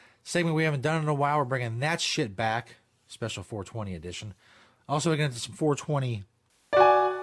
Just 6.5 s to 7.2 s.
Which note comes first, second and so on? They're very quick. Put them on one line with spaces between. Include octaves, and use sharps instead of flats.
D5 F#4 G#5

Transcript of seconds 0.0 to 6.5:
Segment we haven't done in a while. We're bringing that shit back. Special 420 edition. Also, we're going to some 420